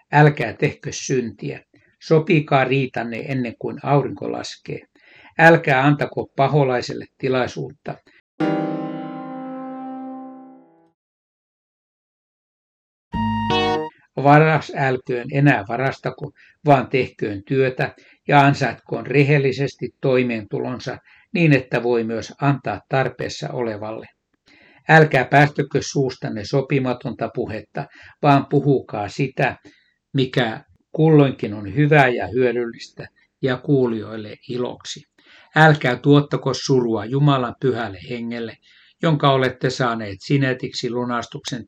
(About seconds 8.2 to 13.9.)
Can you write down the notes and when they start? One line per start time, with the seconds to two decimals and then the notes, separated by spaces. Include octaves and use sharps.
8.40 D#3 E3 G3 C4
13.14 G#1 A3 A#5
13.50 D#3 F#4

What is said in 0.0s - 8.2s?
älkää tehkö syntiä. Sopikaa riitanne ennen kuin aurinko laskee. Älkää antako paholaiselle tilaisuutta.